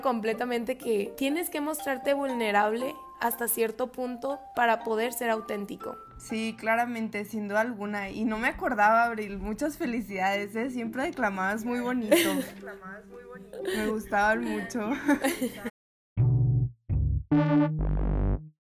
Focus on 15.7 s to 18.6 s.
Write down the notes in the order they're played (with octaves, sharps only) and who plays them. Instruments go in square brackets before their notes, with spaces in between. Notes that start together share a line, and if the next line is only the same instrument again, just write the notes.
[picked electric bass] A1 B2 D3
G1 C#2
[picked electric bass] D#3 [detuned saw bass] D4
[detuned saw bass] G1